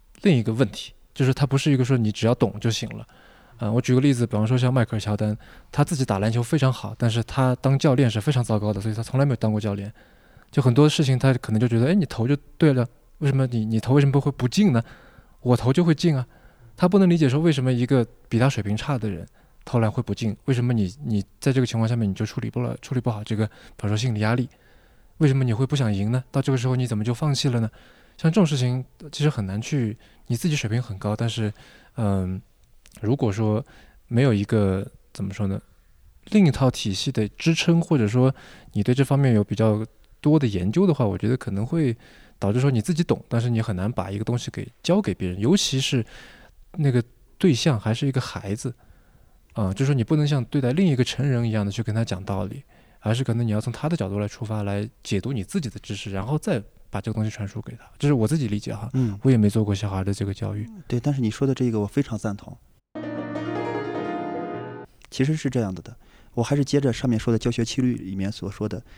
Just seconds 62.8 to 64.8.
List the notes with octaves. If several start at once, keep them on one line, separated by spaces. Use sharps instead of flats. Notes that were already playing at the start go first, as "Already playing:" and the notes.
A#2 D#4
D4
F#3 A#3 D4
A#2 D#4
F4
F#3 A#3 G#4
A#4
D3 G#4
F4
F3 G#3 B3 D#4
F4
D3
F3 G#3 B3
B2